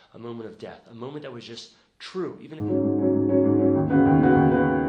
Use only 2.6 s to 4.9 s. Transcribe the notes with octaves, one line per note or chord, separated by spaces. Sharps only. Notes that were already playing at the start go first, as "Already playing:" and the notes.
Already playing: G#2
F#3 C#4
G#2
F#3 C#4
G#2
F#3 C#4
G#2
F#3 C#4
D#2
C#3 B3 F#4 B4
D#2
C#3 B3 F#4 B4
D#2
C#3 B3 F#4 B4